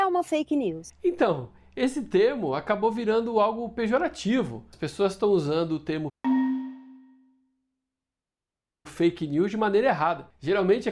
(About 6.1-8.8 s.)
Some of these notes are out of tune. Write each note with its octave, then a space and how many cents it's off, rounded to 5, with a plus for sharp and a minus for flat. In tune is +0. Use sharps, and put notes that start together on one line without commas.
C4 -5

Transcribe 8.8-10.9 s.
fake news de maneira errada. Geralmente é